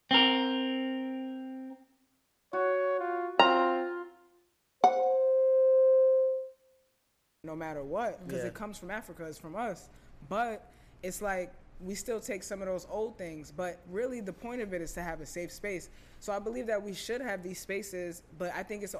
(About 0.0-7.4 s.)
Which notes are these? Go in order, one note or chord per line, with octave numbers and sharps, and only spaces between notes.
C4 A#4
F#4 C#5
F4
C4 F4 A#5
C5 F#5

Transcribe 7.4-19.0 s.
no matter what because Yeah. it comes from Africa, it's from us. But it's like we still take some of those old things, but really the point of it is to have a safe space. So I believe that we should have these spaces, but I think it's an